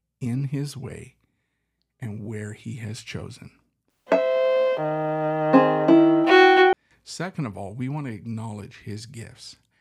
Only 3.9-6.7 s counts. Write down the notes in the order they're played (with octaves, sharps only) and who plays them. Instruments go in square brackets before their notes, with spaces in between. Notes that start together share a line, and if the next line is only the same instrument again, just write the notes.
[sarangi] C5 [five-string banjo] E5
[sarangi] D#3
[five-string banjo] C4 G#4
E4
[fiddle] F#4 [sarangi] G5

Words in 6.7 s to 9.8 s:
Second of all, we want to acknowledge his gifts.